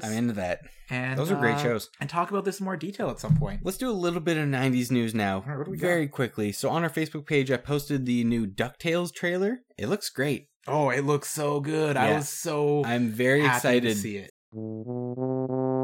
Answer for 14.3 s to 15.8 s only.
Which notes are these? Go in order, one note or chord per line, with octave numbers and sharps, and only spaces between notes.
A2
B2
C3
C3